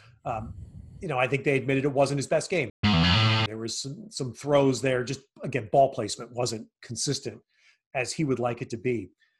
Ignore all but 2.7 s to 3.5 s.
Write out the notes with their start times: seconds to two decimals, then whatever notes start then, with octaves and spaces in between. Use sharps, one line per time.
2.84 G#2
2.93 E2
3.03 F2
3.13 A2